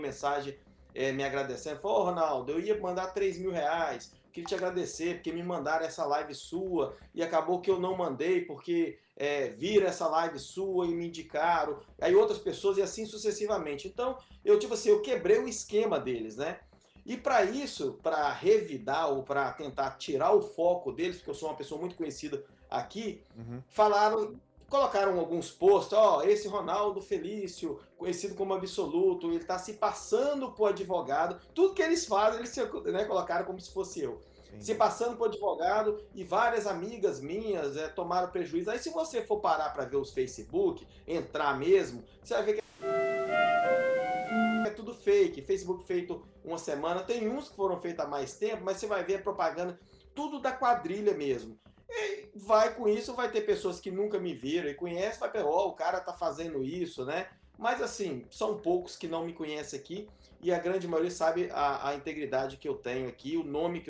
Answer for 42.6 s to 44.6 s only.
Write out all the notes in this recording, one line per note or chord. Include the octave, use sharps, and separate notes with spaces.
G4 E5
D#5 F5
C5
F#5
A3 F5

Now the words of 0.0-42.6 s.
mensagem é, me agradecendo. Falou, oh, Ronaldo, eu ia mandar 3 mil reais, queria te agradecer porque me mandaram essa live sua e acabou que eu não mandei porque é, viram essa live sua e me indicaram, aí outras pessoas e assim sucessivamente. Então, eu tipo assim, eu quebrei o esquema deles, né? E para isso, para revidar ou para tentar tirar o foco deles, porque eu sou uma pessoa muito conhecida aqui, uhum. falaram colocaram alguns posts, ó, esse Ronaldo Felício, conhecido como absoluto, ele está se passando por advogado. Tudo que eles fazem, eles né, colocaram como se fosse eu. Sim. Se passando por advogado e várias amigas minhas é, tomaram prejuízo. Aí se você for parar para ver os Facebook, entrar mesmo, você vai ver que